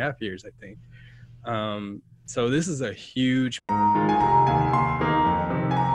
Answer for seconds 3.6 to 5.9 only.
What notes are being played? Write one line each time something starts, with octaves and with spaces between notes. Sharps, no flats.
G#2 A#5
D#3 G#3 F4
G#5
F1 A#5
D#2 D#3 G#5
D#2 C6
D#3 A#3 D#4
F2
C3 D#3
G#5
A#5